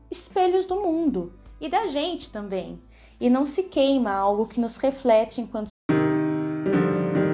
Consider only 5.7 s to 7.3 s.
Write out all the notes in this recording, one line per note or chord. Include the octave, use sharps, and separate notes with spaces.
C3 D#3
G3
D3 F3
D#3 G3